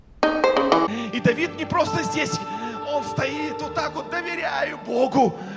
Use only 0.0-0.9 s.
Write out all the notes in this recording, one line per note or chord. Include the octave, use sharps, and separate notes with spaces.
D#4
C5
C#3
E3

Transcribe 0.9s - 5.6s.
И Давид не просто здесь, он стоит вот так вот, доверяю Богу.